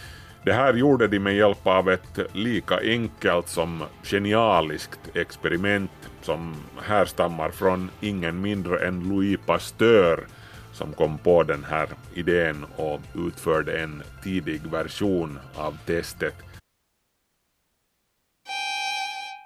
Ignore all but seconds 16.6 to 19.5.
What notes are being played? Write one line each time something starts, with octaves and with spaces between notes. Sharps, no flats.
G5 G#5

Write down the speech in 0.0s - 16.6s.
Det här gjorde de med hjälp av ett lika enkelt som genialiskt experiment som härstammar från ingen mindre än Louis Pasteur som kom på den här idén och utförde en tidig version av testet